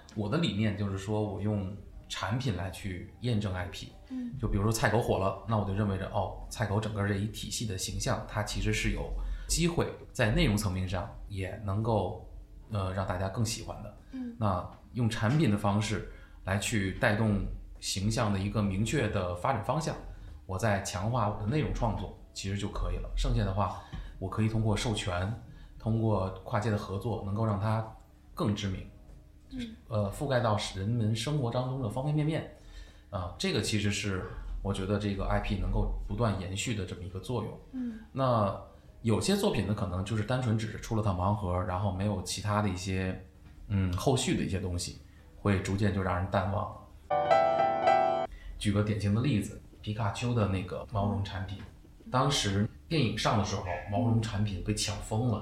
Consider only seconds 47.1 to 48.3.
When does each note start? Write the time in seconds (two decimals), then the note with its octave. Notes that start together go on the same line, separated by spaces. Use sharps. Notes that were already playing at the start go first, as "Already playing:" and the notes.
Already playing: E2 D3 D5 F#5 G5
47.25 F#5
47.31 E5 G5
47.59 E5 G5
47.82 F#5
47.87 E5 G5